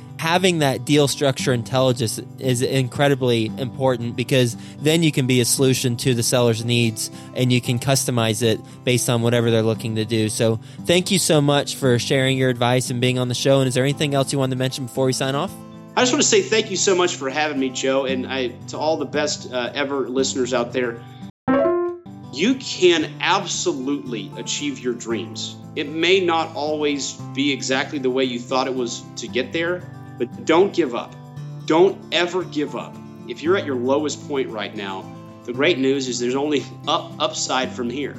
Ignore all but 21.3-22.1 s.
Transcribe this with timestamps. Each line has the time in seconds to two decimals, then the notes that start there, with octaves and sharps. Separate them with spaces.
21.48 C4
21.53 C#5
21.59 E5
21.64 F4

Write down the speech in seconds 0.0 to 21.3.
having that deal structure intelligence is incredibly important because then you can be a solution to the seller's needs and you can customize it based on whatever they're looking to do. So, thank you so much for sharing your advice and being on the show. And is there anything else you wanted to mention before we sign off? I just want to say thank you so much for having me, Joe, and I, to all the best uh, ever listeners out there.